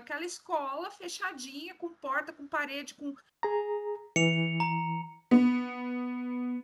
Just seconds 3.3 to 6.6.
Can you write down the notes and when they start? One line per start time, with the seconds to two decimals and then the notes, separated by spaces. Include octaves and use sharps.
3.43 G#4 A#5
4.16 E3 C#7 F7
4.60 A#5
5.31 B3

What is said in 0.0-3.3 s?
Aquela escola fechadinha, com porta, com parede, com,